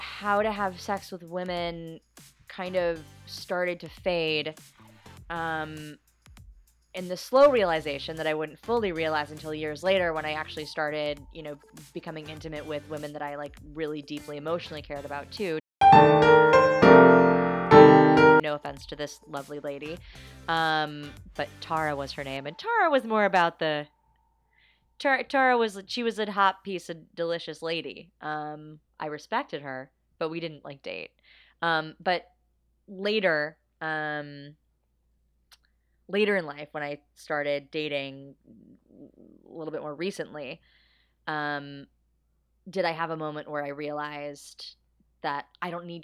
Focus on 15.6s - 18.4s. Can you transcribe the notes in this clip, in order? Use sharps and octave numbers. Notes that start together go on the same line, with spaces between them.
G5
D#2 D#3 A3 D4 A5
A#4
C5
C2 C3 F3 A3 D4 A#4
C3 D#3 G3 A4
A#4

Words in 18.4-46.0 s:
No offense to this lovely lady. Um, but Tara was her name. And Tara was more about the Tara, Tara was she was a hot piece of delicious lady. Um, I respected her, but we didn't like date. Um, but later, um, later in life when I started dating a little bit more recently, um, did I have a moment where I realized that I don't need